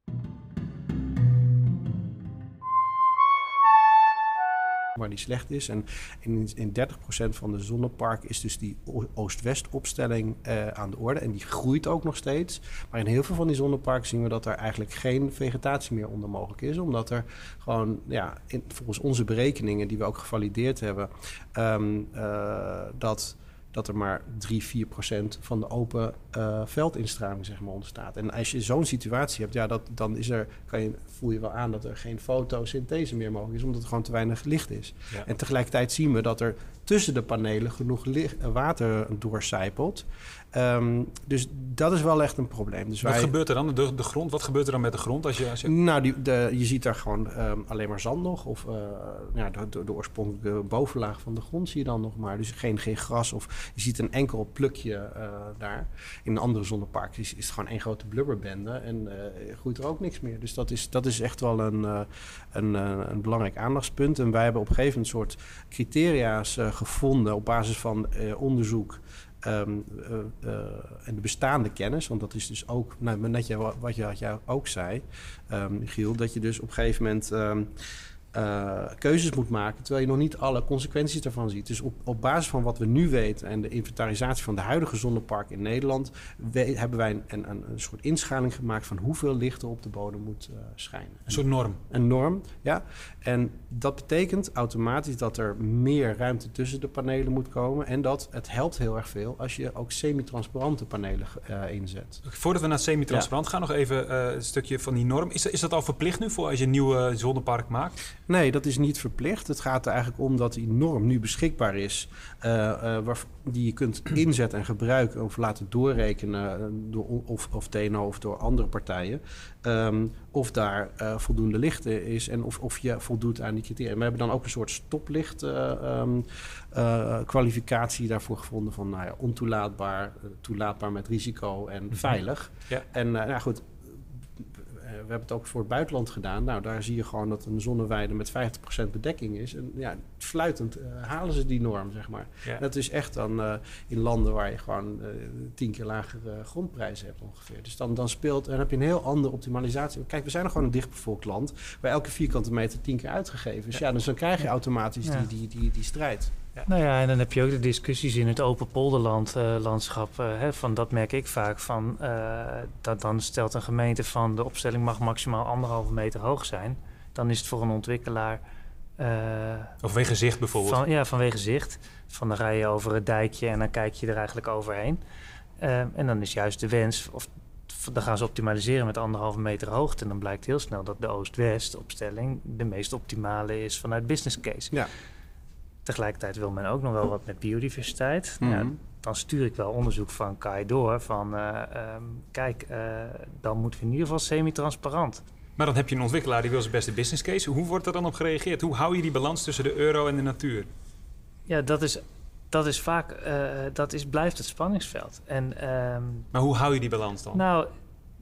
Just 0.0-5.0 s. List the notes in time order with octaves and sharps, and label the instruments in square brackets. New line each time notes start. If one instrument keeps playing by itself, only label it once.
[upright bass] B2
D3
C#3
C2
B2
F3
G#2
C3
[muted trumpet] C6
C#6
A5
F#5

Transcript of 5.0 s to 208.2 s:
waar die slecht is. En in, in 30% van de zonnepark is dus die oost-west opstelling uh, aan de orde. En die groeit ook nog steeds. Maar in heel veel van die zonneparken zien we dat er eigenlijk geen vegetatie meer onder mogelijk is. Omdat er gewoon, ja, in, volgens onze berekeningen die we ook gevalideerd hebben, um, uh, dat dat er maar 3, 4 procent van de open uh, veldinstraling zeg maar, ontstaat. En als je zo'n situatie hebt, ja, dat, dan is er, kan je, voel je wel aan dat er geen fotosynthese meer mogelijk is, omdat er gewoon te weinig licht is. Ja. En tegelijkertijd zien we dat er tussen de panelen genoeg water doorcijpelt. Um, dus dat is wel echt een probleem. Dus wat wij... gebeurt er dan? De, de grond? Wat gebeurt er dan met de grond? Als je, als je... Nou, die, de, je ziet daar gewoon um, alleen maar zand nog. Of uh, ja, de, de, oorspronkelijke bovenlaag van de grond zie je dan nog maar. Dus geen, geen gras. Of je ziet een enkel plukje uh, daar. In een andere zonnepark is, is het gewoon één grote blubberbende. En uh, groeit er ook niks meer. Dus dat is, dat is echt wel een, een, een belangrijk aandachtspunt. En wij hebben op een gegeven moment een soort criteria's gevonden op basis van onderzoek. Um, uh, uh, en de bestaande kennis, want dat is dus ook, nou, net wat, je, wat ook zei, um, Giel, dat je dus op een gegeven moment um, uh, keuzes moet maken, terwijl je nog niet alle consequenties daarvan ziet. Dus op, op basis van wat we nu weten en de inventarisatie van de huidige zonneparken in Nederland, hebben wij een, een, een, soort inschaling gemaakt van hoeveel licht er op de bodem moet uh, schijnen. Een soort norm. Een norm, ja. En dat betekent automatisch dat er meer ruimte tussen de panelen moet komen en dat het helpt heel erg veel als je ook semi-transparante panelen uh, inzet. Voordat we naar semi-transparant gaan, nog even een stukje van die norm. Is, is dat al verplicht nu voor als je een nieuwe zonnepark maakt? Nee, dat is niet verplicht. Het gaat er eigenlijk om dat die norm nu beschikbaar is, uh, uh, die je kunt inzetten en gebruiken of laten doorrekenen eh, door of, of TNO of door andere partijen. Um, of daar uh, voldoende licht is en of, of je voldoet aan die criteria. We hebben dan ook een soort stoplicht um, kwalificatie daarvoor gevonden van nou ja, ontoelaatbaar, toelaatbaar met risico en mhm. veilig. Ja. En nou goed, we hebben het ook voor het buitenland gedaan. Nou, daar zie je gewoon dat een zonneweide met 50% bedekking is. En ja, fluitend uh, halen ze die norm, zeg maar. Dat is echt dan uh, in landen waar je gewoon tien keer lagere grondprijzen hebt ongeveer. Dus dan, dan speelt, dan heb je een heel andere optimalisatie. Kijk, we zijn nog gewoon een dichtbevolkt land... waar elke vierkante meter tien keer uitgegeven is. Ja. ja dus dan krijg je automatisch die, die, die, die strijd. Ja. Nou ja, en dan heb je ook de discussies in het open polderland uh, landschap. Uh, hè, van dat merk ik vaak van. Uh, dat dan stelt een gemeente van de opstelling mag maximaal anderhalve meter hoog zijn. Dan is het voor een ontwikkelaar. of vanwege zicht bijvoorbeeld. Van, ja, vanwege zicht. Van dan rij je over het dijkje en dan kijk je er eigenlijk overheen. en dan is juist de wens, of dan gaan ze optimaliseren met anderhalve meter hoogte. En dan blijkt heel snel dat de Oost-West opstelling de meest optimale is vanuit business case. Ja. Tegelijkertijd wil men ook nog wel wat met biodiversiteit. Mm ja, dan stuur ik wel onderzoek van KAI door van... Uh, um, kijk, uh, dan moeten we in ieder geval semi-transparant. Maar dan heb je een ontwikkelaar die wil zijn beste business case. Hoe wordt er dan op gereageerd? Hoe hou je die balans tussen de euro en de natuur? Ja, dat is, dat is vaak... Uh, dat is, blijft het spanningsveld. En, um, maar hoe hou je die balans dan? Nou,